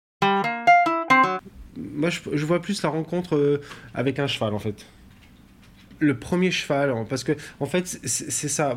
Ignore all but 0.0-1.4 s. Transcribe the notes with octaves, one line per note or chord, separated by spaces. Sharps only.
G3
A#3
F5
E4
C4
F#3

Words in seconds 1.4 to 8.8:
moi, je, vois plus la rencontre euh, avec un cheval, en fait le premier cheval, hein, parce que en fait c'est ça.